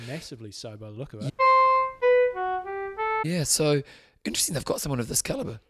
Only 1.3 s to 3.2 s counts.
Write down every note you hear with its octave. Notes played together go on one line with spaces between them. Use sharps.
C5
B4
F#4
G4
A4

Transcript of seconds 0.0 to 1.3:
Massively so by the look of it.